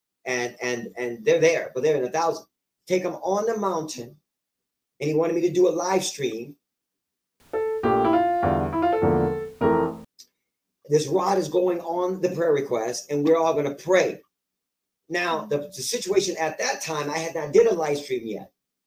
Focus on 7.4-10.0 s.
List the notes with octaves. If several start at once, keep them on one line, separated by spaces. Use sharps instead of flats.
A4
A#1 A#2 A3 G4
E4
F4
E2 D3 G3
E4
F4
A4
E1 E2 D3 F3 A#3
F1 F2 E3 A3 A#4